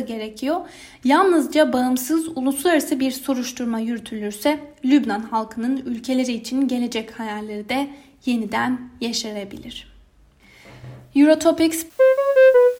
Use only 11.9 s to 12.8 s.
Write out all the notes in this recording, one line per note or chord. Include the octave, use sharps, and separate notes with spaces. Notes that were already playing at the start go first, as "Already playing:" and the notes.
C5
C#5
C5
B4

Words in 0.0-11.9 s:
gerekiyor. Yalnızca bağımsız uluslararası bir soruşturma yürütülürse Lübnan halkının ülkeleri için gelecek hayalleri de yeniden yeşerebilir. Eurotopics